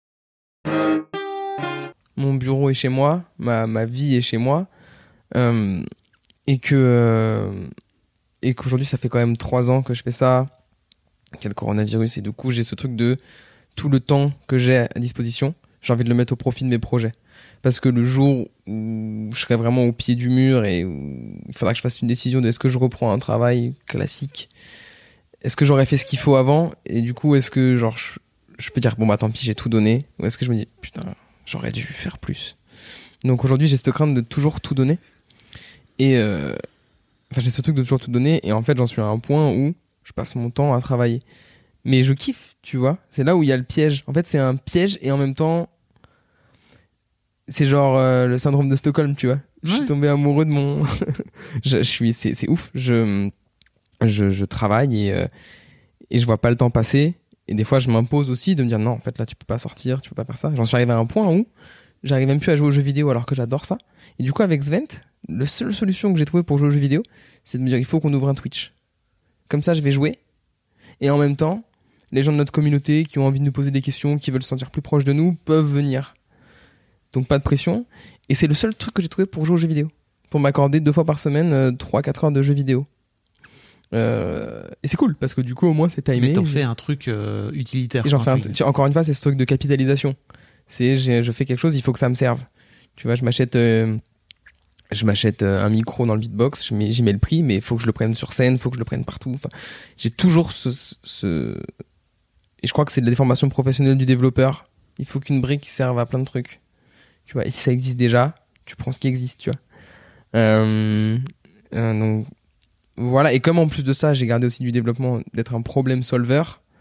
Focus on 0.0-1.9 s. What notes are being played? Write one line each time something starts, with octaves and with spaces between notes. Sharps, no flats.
D#2 G#2 D#3
G4
C#3 F4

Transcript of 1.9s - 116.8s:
mon bureau est chez moi, ma, vie est chez moi, euh, et que. euh, et qu'aujourd'hui, ça fait quand même trois ans que je fais ça, qu'il y a le coronavirus, et du coup, j'ai ce truc de tout le temps que j'ai à disposition, j'ai envie de le mettre au profit de mes projets. Parce que le jour où je serai vraiment au pied du mur et où il faudra que je fasse une décision de est-ce que je reprends un travail classique, est-ce que j'aurais fait ce qu'il faut avant, et du coup, est-ce que genre je, je peux dire bon bah tant pis, j'ai tout donné, ou est-ce que je me dis? Putain, j'aurais dû faire plus. Donc aujourd'hui, j'ai cette crainte de toujours tout donner. Et euh, enfin, j'ai ce truc de toujours tout donner, et en fait, j'en suis à un point où je passe mon temps à travailler. Mais je kiffe, tu vois. C'est là où il y a le piège. En fait, c'est un piège et en même temps, c'est genre euh, le syndrome de Stockholm, tu vois. Je suis tombé amoureux de mon. je, je suis, c'est, c'est ouf. Je, je, je travaille et, euh, et je vois pas le temps passer. Et des fois, je m'impose aussi de me dire non, en fait, là, tu peux pas sortir, tu peux pas faire ça. J'en suis arrivé à un point où j'arrive même plus à jouer aux jeux vidéo alors que j'adore ça. Et du coup, avec Svent, la seule solution que j'ai trouvée pour jouer aux jeux vidéo, c'est de me dire il faut qu'on ouvre un Twitch. Comme ça, je vais jouer. Et en même temps, les gens de notre communauté qui ont envie de nous poser des questions, qui veulent se sentir plus proches de nous, peuvent venir. Donc pas de pression. Et c'est le seul truc que j'ai trouvé pour jouer aux jeux vidéo. Pour m'accorder deux fois par semaine, 3-4 heures de jeux vidéo. Euh, et c'est cool parce que du coup au moins c'est timé. Mais t'en fais un truc euh, utilitaire. Et j'en fais un- tu- encore une fois c'est ce truc de capitalisation. C'est je fais quelque chose, il faut que ça me serve. Tu vois, je m'achète euh, je m'achète euh, un micro dans le beatbox, je mets- j'y mets le prix, mais il faut que je le prenne sur scène, il faut que je le prenne partout. Enfin, j'ai toujours ce, ce- ce- et je crois que c'est de la déformation professionnelle du développeur. Il faut qu'une brique serve à plein de trucs. Tu vois, et si ça existe déjà, tu prends ce qui existe, tu vois. Euh, euh, donc voilà, et comme en plus de ça, j'ai gardé aussi du développement d'être un problème solver,